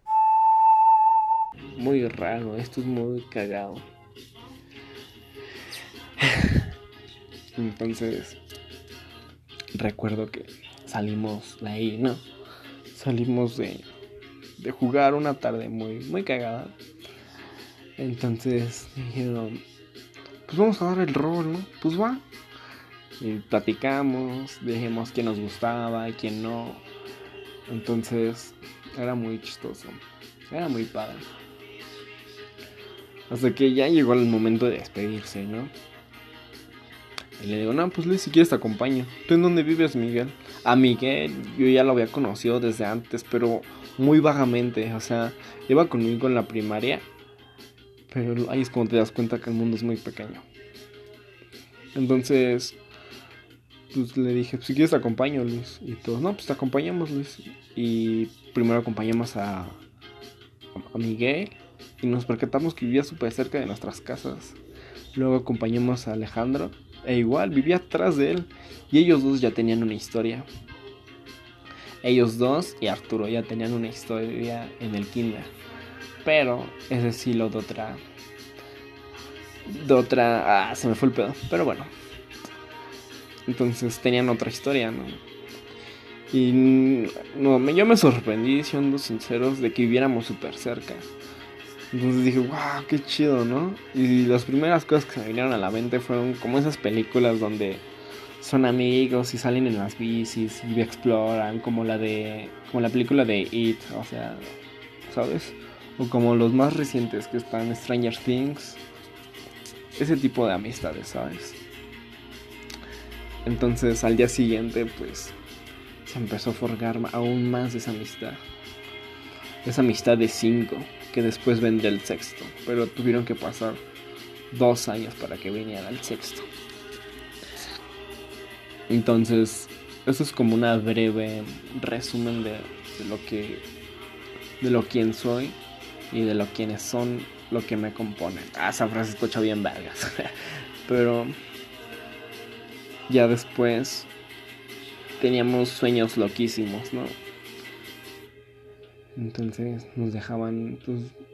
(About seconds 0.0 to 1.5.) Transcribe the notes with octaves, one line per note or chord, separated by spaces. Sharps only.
A5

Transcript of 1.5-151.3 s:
muy raro, esto es muy cagado. Entonces, recuerdo que salimos de ahí, ¿no? Salimos de, de jugar una tarde muy, muy cagada. Entonces dijeron, pues vamos a dar el rol, ¿no? Pues va. Y platicamos, dijimos quién nos gustaba, quién no. Entonces era muy chistoso. Era muy padre. Hasta que ya llegó el momento de despedirse, ¿no? Y le digo, no, pues Luis, si quieres te acompaño. ¿Tú en dónde vives, Miguel? A Miguel yo ya lo había conocido desde antes, pero muy vagamente. O sea, iba conmigo en la primaria. Pero ahí es cuando te das cuenta que el mundo es muy pequeño. Entonces, pues le dije, pues si quieres te acompaño, Luis. Y todos, no, pues te acompañamos, Luis. Y primero acompañamos a, a Miguel. Y nos percatamos que vivía súper cerca de nuestras casas. Luego acompañamos a Alejandro e igual, vivía atrás de él. Y ellos dos ya tenían una historia. Ellos dos y Arturo ya tenían una historia en el kinder. Pero ese sí lo de otra. De otra. Ah, se me fue el pedo. Pero bueno. Entonces tenían otra historia, ¿no? Y no, yo me sorprendí, siendo sinceros, de que viviéramos súper cerca. Entonces dije, wow, qué chido, ¿no? Y las primeras cosas que se me vinieron a la mente fueron como esas películas donde son amigos y salen en las bicis y exploran, como la de, como la película de It, o sea, ¿sabes? O como los más recientes que están Stranger Things, ese tipo de amistades, ¿sabes? Entonces al día siguiente, pues, se empezó a forjar aún más esa amistad. Esa amistad de cinco que después vendría el sexto, pero tuvieron que pasar dos años para que viniera el sexto. Entonces, eso es como una breve resumen de, lo que, de lo quién soy y de lo quienes son lo que me componen. Ah, esa frase escucha bien vergas. pero ya después teníamos sueños loquísimos, ¿no? Entonces nos dejaban pues,